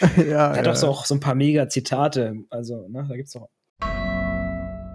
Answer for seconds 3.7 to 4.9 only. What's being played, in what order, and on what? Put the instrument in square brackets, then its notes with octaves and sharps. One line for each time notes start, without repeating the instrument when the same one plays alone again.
[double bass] F#1 B1 [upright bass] F3 C4 [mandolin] E5 [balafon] C#6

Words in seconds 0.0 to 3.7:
ja, Er hat ja, doch so auch so ein paar Mega-Zitate. Also, ne, da gibt's doch.